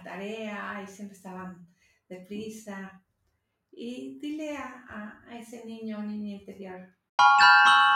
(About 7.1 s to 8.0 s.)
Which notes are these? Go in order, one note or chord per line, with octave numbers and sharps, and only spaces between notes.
G#5 B5 C#6 F6
B5 F6 G6 A6 E7
B5 C#6 E6 F#7